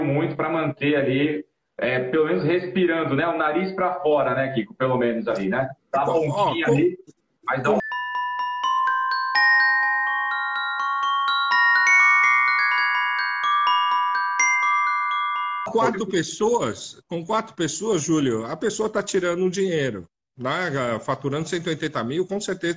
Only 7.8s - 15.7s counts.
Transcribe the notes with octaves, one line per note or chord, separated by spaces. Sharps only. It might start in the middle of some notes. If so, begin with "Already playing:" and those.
Already playing: A6
B5
B5
B5
C6
G6
G6
G#5 A#6
G6
G#5
C#6
F6
F6
C#6
C#6
F6
B5 A#6
F#6
C#7
D6
D6 C7
F#6
G#6
B5
G#6
B5
G6
D6
B5
B5
G6
B5 C7
D6
F#6
D6
B5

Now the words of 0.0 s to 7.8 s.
muito para manter ali, é, pelo menos respirando, né? O nariz para fora, né, Kiko? Pelo menos ali, né? Tá bonitinho ali. Mas com